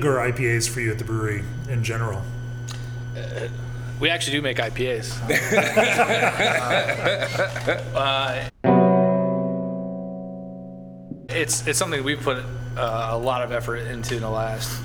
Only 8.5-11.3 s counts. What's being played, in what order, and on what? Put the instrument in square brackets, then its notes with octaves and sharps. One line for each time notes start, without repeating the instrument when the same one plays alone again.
[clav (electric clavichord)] C3 F#3 B3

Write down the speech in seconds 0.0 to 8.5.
are IPAs for you at the brewery in general? We actually do make IPAs. uh,